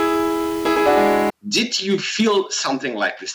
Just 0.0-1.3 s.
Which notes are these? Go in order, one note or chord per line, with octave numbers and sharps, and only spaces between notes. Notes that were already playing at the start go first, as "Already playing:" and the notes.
Already playing: E4 G#4
E4 G#4
E4 G#4
D4 F#4
G#3